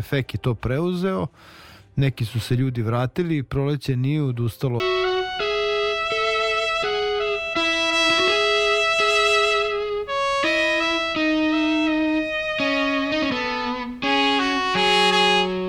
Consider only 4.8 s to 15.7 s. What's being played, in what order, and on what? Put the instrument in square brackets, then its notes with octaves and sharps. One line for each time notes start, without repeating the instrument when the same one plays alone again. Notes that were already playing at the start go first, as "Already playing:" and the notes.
Already playing: [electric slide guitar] F#4 [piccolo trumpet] E5
[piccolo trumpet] F#5
[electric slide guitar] G#4 [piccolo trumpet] E5
[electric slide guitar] A4
[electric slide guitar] G#4 [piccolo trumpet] F#5
[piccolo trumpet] E5
[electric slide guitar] E4 [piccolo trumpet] E5
[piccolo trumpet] E5
[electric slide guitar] E4
F#4
G#4
G#4
[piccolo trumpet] C#5
[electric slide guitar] E4 [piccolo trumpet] D#5
[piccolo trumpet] E5
[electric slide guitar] D#4 [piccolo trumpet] D#5
[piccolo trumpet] E5
D#5
[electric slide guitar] C#4
D#4
C#4
[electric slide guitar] B3 [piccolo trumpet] A4
[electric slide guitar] C#4 [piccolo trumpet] G#4
[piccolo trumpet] F#4
[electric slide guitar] F#3 [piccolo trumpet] G#4
[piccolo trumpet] G#4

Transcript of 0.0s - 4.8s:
Feki to preuzeo neki su se ljudi vratili i proleće nije odustalo